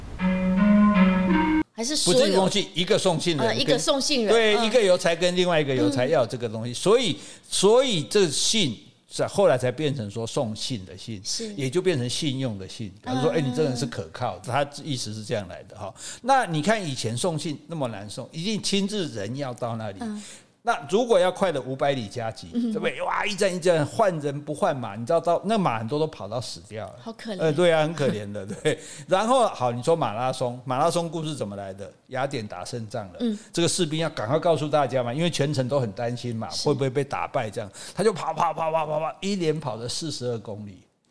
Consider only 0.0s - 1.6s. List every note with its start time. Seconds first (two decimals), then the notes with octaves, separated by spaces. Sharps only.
0.19 F#3
0.57 G#3
0.94 F#3
1.29 F4
1.32 D#4